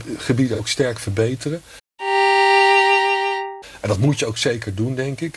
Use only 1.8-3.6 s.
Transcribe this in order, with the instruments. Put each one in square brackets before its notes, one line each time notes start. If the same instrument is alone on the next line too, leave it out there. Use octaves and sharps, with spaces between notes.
[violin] G4 A#5